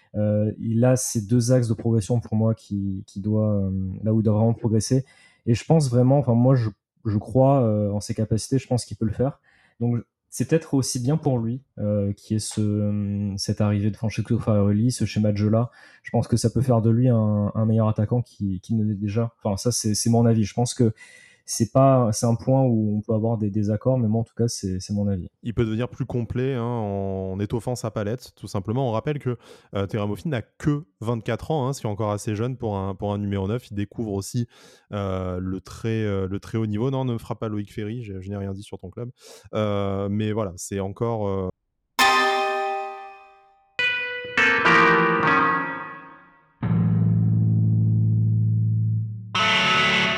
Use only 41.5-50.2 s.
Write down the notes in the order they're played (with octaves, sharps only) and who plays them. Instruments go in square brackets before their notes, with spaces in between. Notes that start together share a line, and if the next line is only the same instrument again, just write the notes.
[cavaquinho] G4 D#5 A5 C6
[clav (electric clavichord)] B4
A#3 C4 A4 B4
E3 F3 A3 A#3 G4 A#4
D#3 F3 C#4
[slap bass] A2 E3 F#3 G#3
[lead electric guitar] F#3 A3